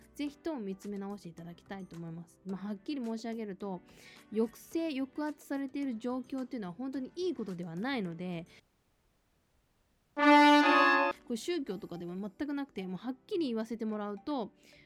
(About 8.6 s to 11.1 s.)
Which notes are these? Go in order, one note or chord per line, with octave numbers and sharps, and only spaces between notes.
D4
C#4 F4 C#5 G#5 A5 D#6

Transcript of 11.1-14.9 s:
これ宗教とかでも全くなくてもうはっきり言わせてもらうと